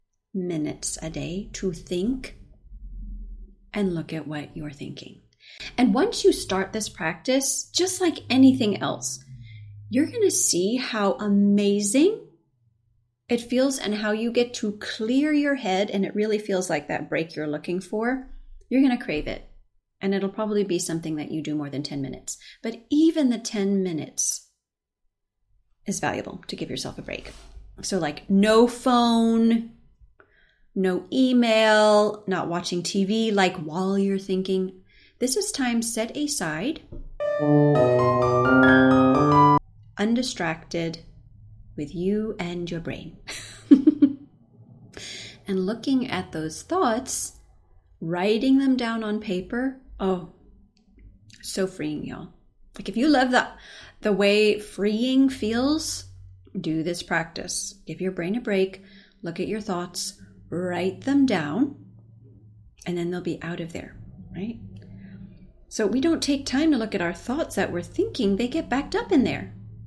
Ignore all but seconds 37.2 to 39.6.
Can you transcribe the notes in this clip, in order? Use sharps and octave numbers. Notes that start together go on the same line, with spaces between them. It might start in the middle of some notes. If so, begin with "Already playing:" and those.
Already playing: D5 D#5
D3
B2 D#5
C6
B2
D6
C3 F6
G#6
G6
D#6
D3 D6
B5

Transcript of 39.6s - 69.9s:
undistracted, with you and your brain. and looking at those thoughts, writing them down on paper. Oh, so freeing, y'all. Like if you love the the way freeing feels, do this practice. Give your brain a break, look at your thoughts, write them down, and then they'll be out of there, right? So we don't take time to look at our thoughts that we're thinking, they get backed up in there.